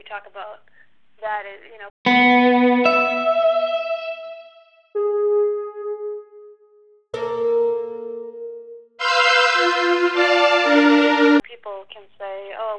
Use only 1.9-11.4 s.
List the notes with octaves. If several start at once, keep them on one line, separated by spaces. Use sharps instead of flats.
B3
E5
G#4
A#3 A4 A#4
B4 F5 C6 E6 G6
F4
D5 F5 A5
D4 A#4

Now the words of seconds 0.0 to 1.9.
talk about that is, you know,